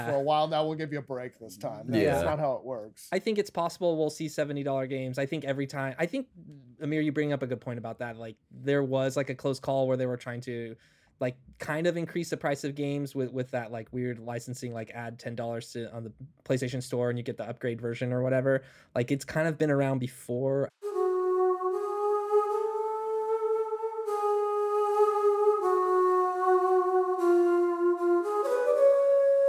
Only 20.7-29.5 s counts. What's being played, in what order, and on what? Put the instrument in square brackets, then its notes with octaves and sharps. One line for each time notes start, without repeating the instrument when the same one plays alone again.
[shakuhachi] G#4
F#4
G#4
A4
G#4
F#4
F4
F4
G#4
C#5
B4
D5
C#5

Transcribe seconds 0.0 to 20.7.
more for a while. Now we'll give you a break this time. No, Yeah. That's not how it works. I think it's possible we'll see seventy dollar games. I think every time. I think Amir, you bring up a good point about that. Like there was like a close call where they were trying to like kind of increase the price of games with with that like weird licensing like add ten dollars to on the PlayStation Store and you get the upgrade version or whatever. Like it's kind of been around before.